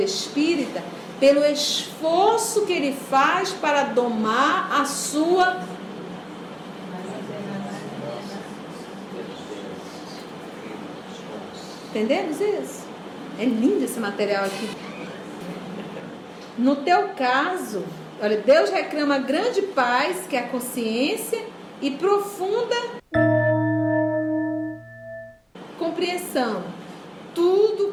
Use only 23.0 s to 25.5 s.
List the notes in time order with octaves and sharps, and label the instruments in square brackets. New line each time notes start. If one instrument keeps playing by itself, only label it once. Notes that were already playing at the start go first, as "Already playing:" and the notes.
[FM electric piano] A#2 E5 A6 [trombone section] D#4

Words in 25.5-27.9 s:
compreensão. Tudo